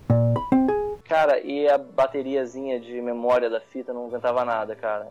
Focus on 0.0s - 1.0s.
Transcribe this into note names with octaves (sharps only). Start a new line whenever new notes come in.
A#2
B5
C4
G#4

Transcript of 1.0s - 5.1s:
Cara, e a bateriazinha de memória da fita não aguentava nada, cara.